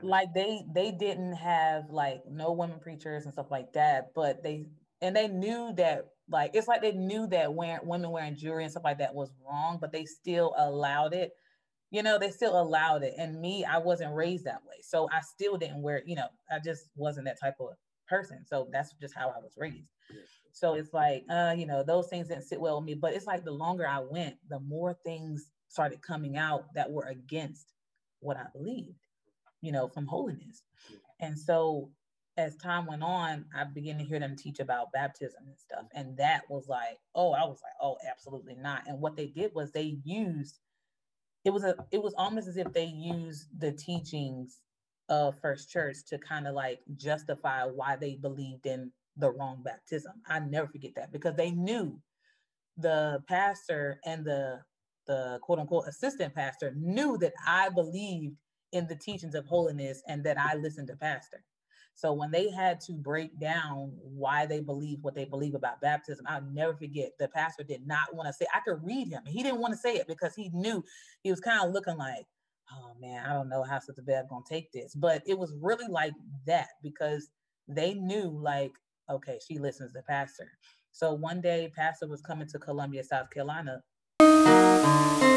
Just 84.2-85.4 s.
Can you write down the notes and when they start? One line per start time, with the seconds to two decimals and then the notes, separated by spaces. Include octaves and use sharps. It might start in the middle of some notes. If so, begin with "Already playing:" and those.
Already playing: D#4
84.46 F#3 A#3
84.83 D3
85.21 C4